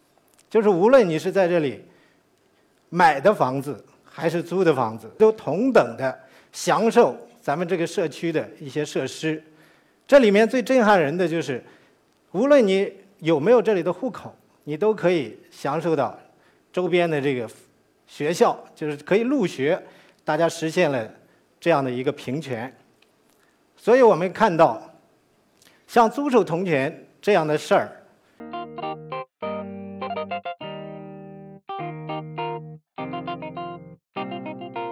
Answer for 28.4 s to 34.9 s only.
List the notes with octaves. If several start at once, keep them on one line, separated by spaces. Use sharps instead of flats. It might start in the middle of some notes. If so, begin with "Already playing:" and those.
Already playing: D#2 D#3 A#3
F4
F4
D#4 G4
G4 C5
G2 G3 A#3 A#4 D#5
G4 C5
F5
A#4 D#5
C5 F5
C5 F5
D#2 D#3 G3 D#4
G4
D#2 D#3 A#3 F4
D#4 G4
F4 A#4
F2 C3 D#3 C4 D#4 G4
F4
F4
D#4
F4
C2 A#2 G3 C4 D#4 G4
F4
D#4
F4
F4 A#4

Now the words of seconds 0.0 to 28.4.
就是无论你是在这里买的房子还是租的房子，都同等的享受咱们这个社区的一些设施。这里面最震撼人的就是，无论你有没有这里的户口，你都可以享受到周边的这个学校，就是可以入学，大家实现了这样的一个平权。所以我们看到，像租售同权这样的事儿。